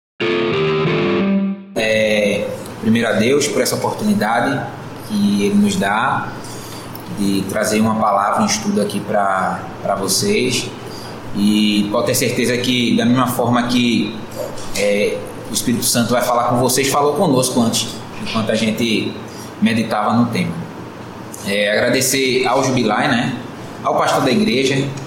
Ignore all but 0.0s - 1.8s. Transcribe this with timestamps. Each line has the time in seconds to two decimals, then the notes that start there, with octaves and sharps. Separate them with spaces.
0.21 C3 F4 A4
0.53 D#3 G4 A#4
0.86 G3 F4 A4